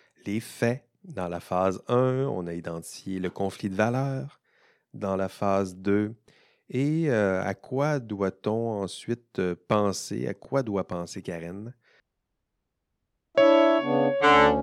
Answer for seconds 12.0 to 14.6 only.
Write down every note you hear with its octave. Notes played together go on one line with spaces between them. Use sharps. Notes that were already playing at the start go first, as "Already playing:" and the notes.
D4 E4 C#5 E5
C#3 B3 D4
D2 D3 C#4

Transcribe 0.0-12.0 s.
les faits dans la phase 1. On a identifié le conflit de valeurs dans la phase 2. Et euh, à quoi doit-on ensuite euh, penser? À quoi doit penser Karen?